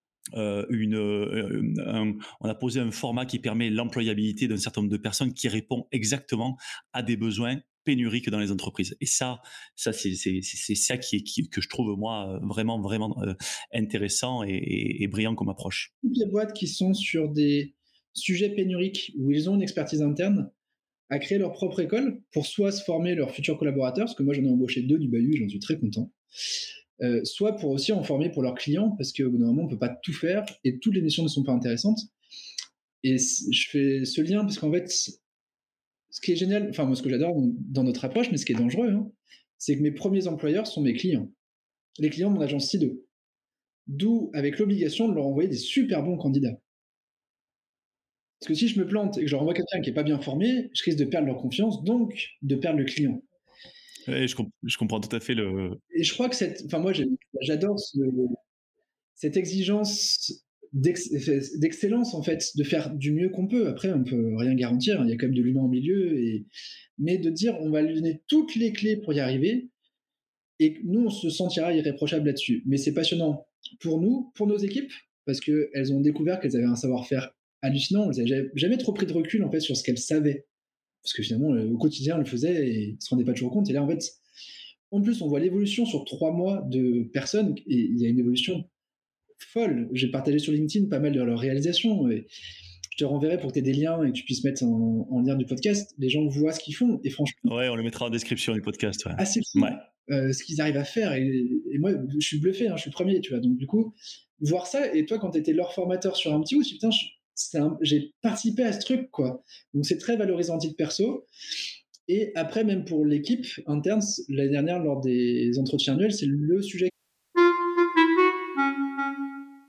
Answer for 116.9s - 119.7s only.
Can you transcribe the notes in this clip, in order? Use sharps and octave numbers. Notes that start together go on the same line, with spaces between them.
F4
F4
E4
F#4
C#4
C#4